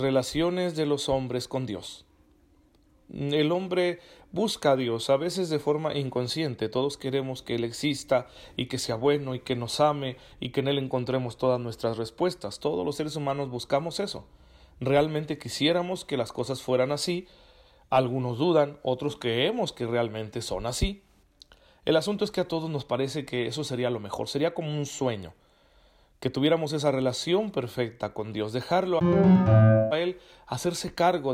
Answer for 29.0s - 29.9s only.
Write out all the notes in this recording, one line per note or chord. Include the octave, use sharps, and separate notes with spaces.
F3
G3
F#3
B2
A2